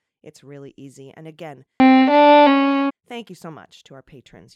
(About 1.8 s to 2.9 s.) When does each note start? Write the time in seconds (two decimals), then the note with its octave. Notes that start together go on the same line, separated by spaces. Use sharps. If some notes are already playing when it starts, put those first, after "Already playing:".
Already playing: C4
2.10 D4
2.46 C#4